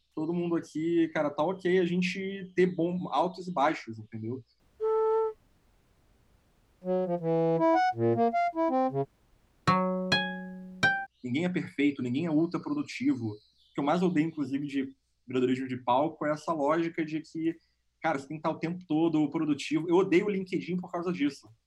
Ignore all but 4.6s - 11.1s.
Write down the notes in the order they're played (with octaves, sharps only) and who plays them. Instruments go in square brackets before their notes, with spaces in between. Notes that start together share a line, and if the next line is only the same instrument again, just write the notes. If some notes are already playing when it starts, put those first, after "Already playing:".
[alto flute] A4
[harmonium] F#3
F3
E3
E4
F#5
A#2
A#3
F5
E4
C4
C#3
[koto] F#3
G#5
G5